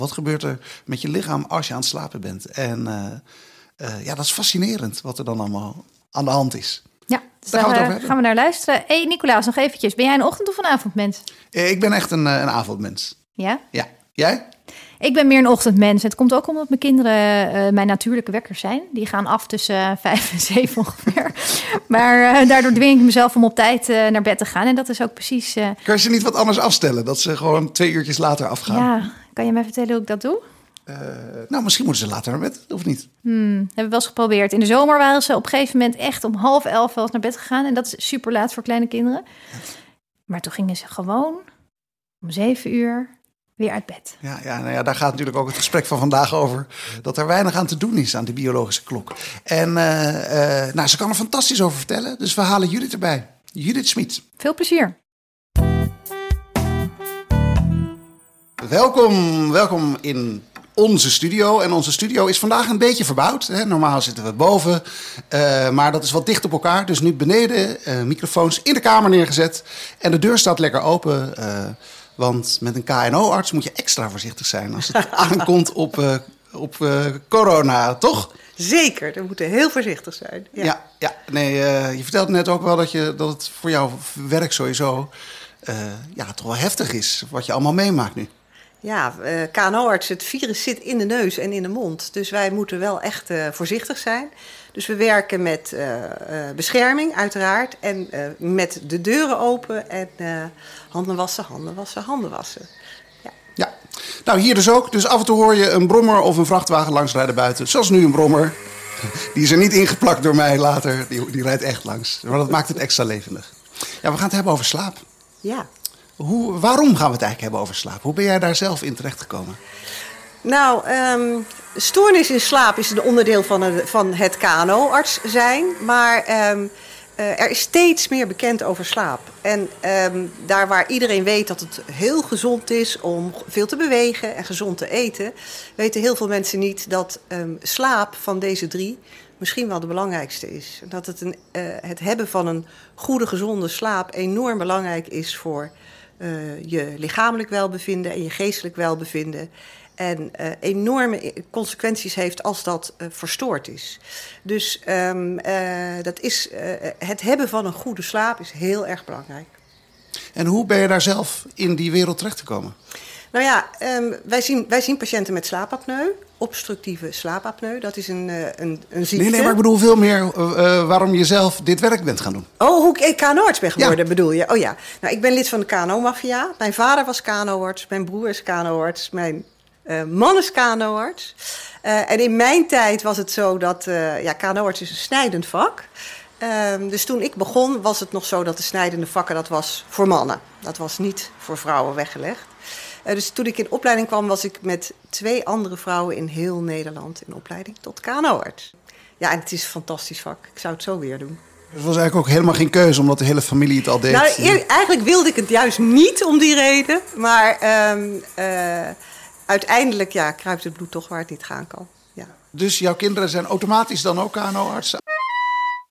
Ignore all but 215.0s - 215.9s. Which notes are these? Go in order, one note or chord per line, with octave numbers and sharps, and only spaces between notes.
D#5
C6
B5